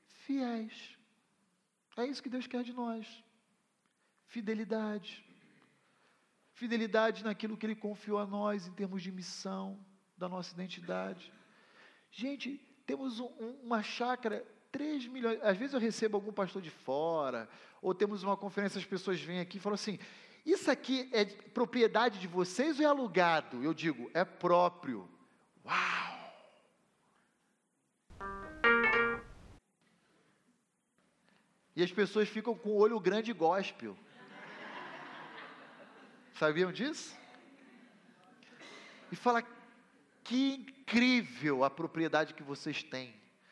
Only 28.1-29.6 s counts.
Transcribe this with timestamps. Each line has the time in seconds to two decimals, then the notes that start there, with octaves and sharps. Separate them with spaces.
28.21 G3
28.43 D#4
28.64 G3 A#3 A#4
28.84 C3 A4
28.93 A#3 A#4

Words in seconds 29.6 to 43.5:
E as pessoas ficam com o olho grande gospel. Sabiam disso? E fala, que incrível a propriedade que vocês têm.